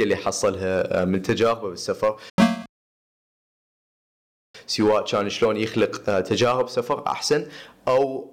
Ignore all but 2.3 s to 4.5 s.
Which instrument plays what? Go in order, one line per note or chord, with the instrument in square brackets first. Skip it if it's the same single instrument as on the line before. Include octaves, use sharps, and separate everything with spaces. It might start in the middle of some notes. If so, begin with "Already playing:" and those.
[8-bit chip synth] F#3 A3 A#3